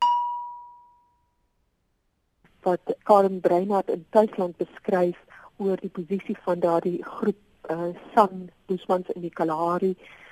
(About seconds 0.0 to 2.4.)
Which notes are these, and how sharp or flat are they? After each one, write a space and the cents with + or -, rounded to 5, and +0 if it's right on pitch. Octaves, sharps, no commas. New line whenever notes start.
B5 -40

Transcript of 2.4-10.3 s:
wat Karen Breinhardt in Duitsland beskryf oor die posisie van daardie groep uh, San Busmans in die Kalahari